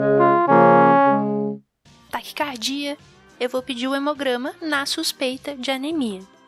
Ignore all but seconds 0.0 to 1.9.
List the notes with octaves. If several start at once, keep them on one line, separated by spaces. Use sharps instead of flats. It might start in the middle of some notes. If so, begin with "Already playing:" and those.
Already playing: C#3 G#3
F4
C#3 F3 A#3 C#4
C#3 G#3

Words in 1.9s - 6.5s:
taquicardia, eu vou pedir o hemograma na suspeita de anemia.